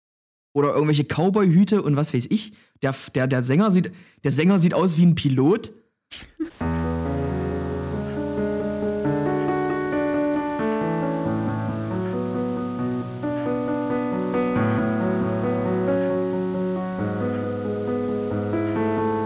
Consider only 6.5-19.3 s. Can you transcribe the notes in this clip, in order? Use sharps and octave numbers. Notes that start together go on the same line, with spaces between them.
E2
B3
C#3
F#3
C#3
C#3
G#3
D4
G#3
G#3
G#3
D3
F#4
F#4
F#4
D4
D4
D4
A3
E3
C#4
A2
A2
A2
F#3
B3
B3
B3
B2
B2
D4
B3
D4
B3
F#3
B3
A2
A2
F#3
A2
B3
F#3
C#4
F#3
F#3
F#3
F#4
G#2
B3
B3
G#3
B3
G#3
G#2
E4
A3
A3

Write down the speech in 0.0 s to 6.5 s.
Oder irgendwelche Cowboy-Hüte und was weiß ich. Der, der, der, Sänger sieht, der Sänger sieht aus wie ein Pilot.